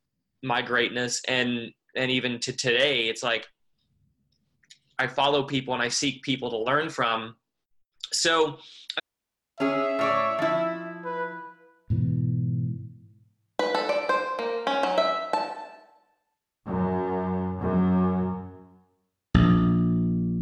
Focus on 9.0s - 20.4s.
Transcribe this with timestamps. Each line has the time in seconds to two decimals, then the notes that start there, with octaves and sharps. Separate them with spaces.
9.60 C#4 G#4 E5
9.99 A2 C#5 D5
10.38 F3 E4
11.04 B4
11.90 G#2 B2 E3
13.59 B4
13.75 A4
13.89 D5
14.09 C5
14.39 A#3
14.67 C#4
14.83 F#3
14.98 E5
15.33 A5
16.66 F#2
17.60 F#2
19.34 A#1